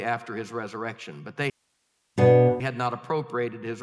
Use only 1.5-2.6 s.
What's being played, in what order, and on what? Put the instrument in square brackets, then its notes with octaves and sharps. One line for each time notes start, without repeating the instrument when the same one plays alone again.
[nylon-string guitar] B2 B3 D4